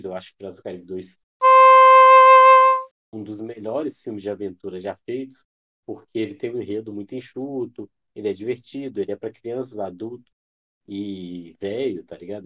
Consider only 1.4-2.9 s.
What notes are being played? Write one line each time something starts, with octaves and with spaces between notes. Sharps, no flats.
C5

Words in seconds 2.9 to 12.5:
um dos melhores filmes de aventura já feitos, porque ele tem um enredo muito enxuto, ele é divertido, ele é para crianças, adultos e velho, tá ligado?